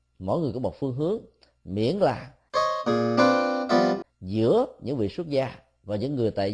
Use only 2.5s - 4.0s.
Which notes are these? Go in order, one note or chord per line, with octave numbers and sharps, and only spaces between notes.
C5 C#5 D#5
A#2 G#4
C4 D4 F4 B4 C5 G5
F3 G3 B3 F4 E5